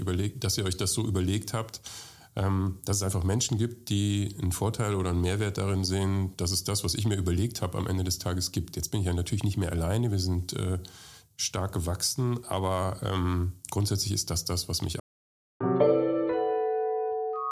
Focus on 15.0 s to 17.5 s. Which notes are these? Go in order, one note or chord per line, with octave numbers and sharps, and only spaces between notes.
C3 F#3
E4 A4 B4 C5 D5
A4 B4 F#5
C#6 D#6